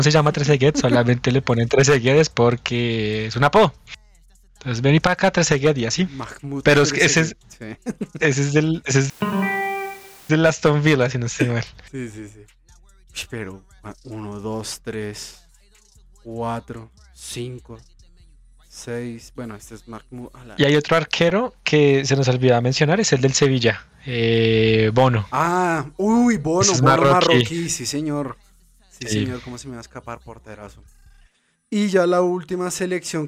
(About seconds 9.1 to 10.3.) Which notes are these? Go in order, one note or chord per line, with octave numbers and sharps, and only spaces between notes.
G#3
G3
G4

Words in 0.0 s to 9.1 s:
se llama Trezeguet, solamente le ponen Trezeguet es porque es un apodo. Entonces vení para acá Trezeguet y así. Mahmoud Pero es que ese es- Sí. Ese es del, ese es